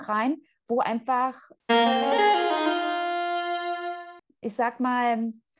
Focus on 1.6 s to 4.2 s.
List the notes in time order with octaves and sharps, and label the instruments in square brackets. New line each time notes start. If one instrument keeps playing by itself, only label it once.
[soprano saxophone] A#3
C4
C#4
A#4
G#4
F4
D#4
F4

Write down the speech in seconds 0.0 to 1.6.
rein, wo einfach,